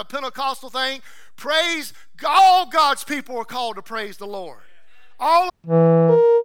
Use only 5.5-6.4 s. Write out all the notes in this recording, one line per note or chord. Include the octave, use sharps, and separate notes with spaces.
E3
A#4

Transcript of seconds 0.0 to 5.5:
a Pentecostal thing. Praise, all God's people are called to praise the Lord. All